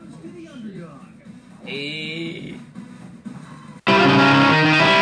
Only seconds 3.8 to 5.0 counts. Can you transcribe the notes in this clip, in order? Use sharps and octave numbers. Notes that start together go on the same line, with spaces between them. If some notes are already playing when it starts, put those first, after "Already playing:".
G3 E4
F4
C#3 D#4
C#4 D#4
C#4
D#3
D#3
D#4
G3 E4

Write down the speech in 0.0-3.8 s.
The